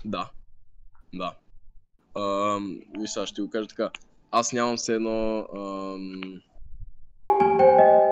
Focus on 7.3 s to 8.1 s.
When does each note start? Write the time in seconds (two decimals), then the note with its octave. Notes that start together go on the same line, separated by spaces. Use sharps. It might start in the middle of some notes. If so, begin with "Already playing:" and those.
Already playing: G4 G#5
7.40 G#5
7.59 C5 G5
7.78 D#5